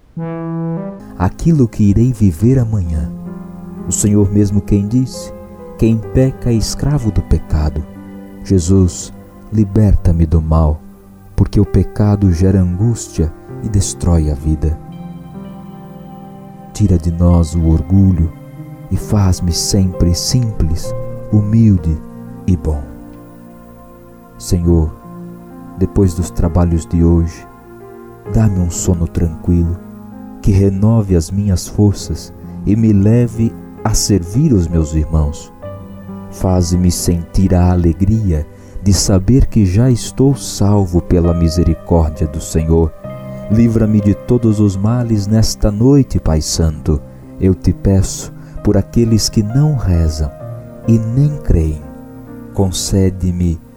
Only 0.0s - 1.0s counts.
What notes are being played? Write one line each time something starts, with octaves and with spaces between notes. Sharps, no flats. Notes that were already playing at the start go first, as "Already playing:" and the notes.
E3
G3